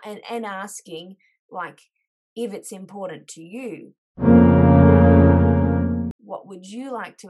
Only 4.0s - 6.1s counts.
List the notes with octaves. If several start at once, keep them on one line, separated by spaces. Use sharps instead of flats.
F2 C#3 A3 A#3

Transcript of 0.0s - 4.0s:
and, and asking like if it's important to you